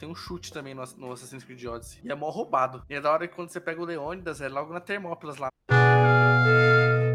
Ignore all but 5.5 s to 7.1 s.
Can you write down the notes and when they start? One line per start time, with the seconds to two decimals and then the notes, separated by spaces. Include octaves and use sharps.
5.70 B2 D4 G#4 D5
6.05 F5
6.43 A4 D#5